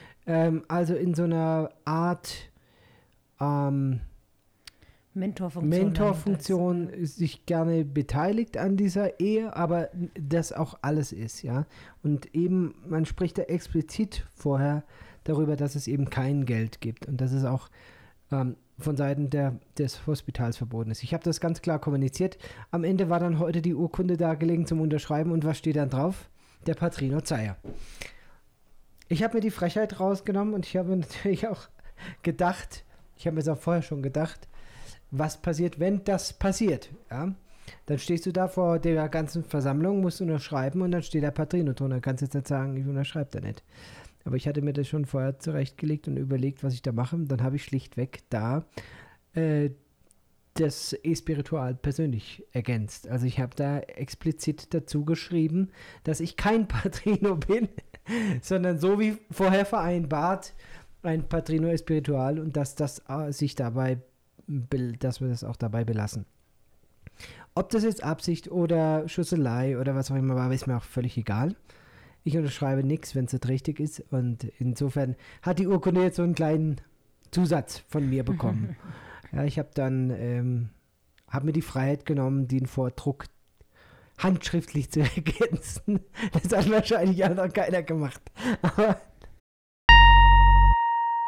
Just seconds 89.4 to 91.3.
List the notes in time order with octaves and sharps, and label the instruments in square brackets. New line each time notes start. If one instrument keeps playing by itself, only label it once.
[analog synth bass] F#1 [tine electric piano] A#5